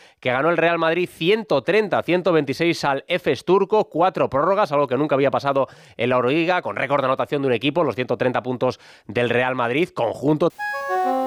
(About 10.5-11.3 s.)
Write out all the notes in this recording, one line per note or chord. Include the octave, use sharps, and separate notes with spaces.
G#5
C#5
F#4
C4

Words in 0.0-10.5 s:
que ganó el Real Madrid 130-126 al EFES turco, cuatro prórrogas, algo que nunca había pasado en la Euroliga, con récord de anotación de un equipo, los 130 puntos del Real Madrid, conjunto